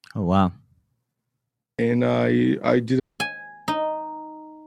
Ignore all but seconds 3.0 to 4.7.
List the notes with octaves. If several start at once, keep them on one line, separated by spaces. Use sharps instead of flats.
G#5
D#4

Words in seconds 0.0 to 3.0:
Oh wow! And I I did